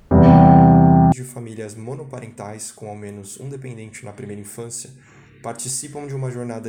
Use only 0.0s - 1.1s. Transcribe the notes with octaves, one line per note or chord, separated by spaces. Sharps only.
E2 C3 G3